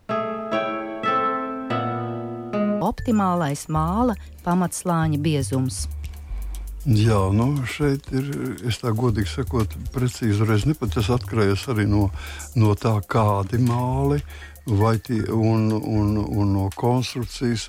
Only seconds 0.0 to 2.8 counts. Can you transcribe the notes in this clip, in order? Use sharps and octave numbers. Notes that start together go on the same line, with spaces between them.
A3 G#4
E4 C#5 G5
C4 A4 E5
A#2 B3 E5 F#5
G#3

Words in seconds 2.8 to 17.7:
optimālais māla pamatslāņa biezums? Jā, nu šeit ir, es tā godīgi sakot, precīzi uzreiz nepat. Tas atkarīgs arī no, no tā, kādi māli vai tie, un, un, un no konstrukcijas